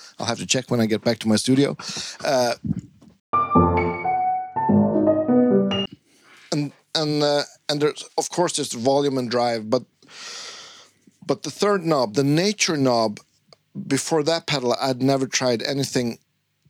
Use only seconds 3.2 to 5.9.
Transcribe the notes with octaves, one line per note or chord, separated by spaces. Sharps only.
D6
F2
C#7
F#5
A5
G#1
D#4
D#5
B3
G3
F7